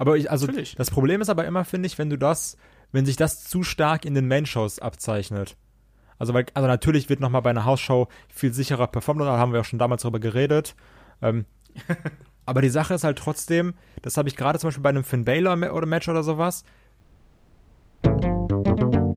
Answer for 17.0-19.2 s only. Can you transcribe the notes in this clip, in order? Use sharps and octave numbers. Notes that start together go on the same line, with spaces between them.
C2 A2 C#3 E3
G1 F3
G2
F2 A2 G3
B2 G#3
F#2 D3 A#3